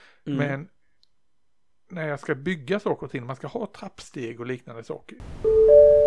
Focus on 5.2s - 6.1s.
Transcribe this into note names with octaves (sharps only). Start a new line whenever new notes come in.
A4
D5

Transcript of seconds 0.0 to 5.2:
Mm. Men när jag ska bygga saker och ting, man ska ha trappsteg och liknande saker.